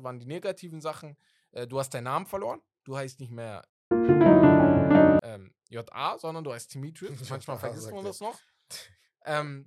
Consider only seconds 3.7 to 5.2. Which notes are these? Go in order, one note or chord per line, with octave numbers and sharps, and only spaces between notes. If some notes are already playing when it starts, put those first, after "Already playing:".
A#3 F4
D3 F4
E4
F#3 D#4
D3 D4
C#4
D3
D4
F#3 D#4